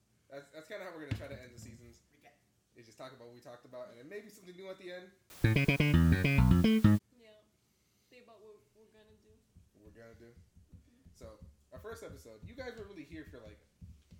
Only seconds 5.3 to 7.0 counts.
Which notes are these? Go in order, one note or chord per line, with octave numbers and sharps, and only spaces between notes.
A2
C#3
C#3
D3
E2
F#2
C#3
B1
F2
A3
G#2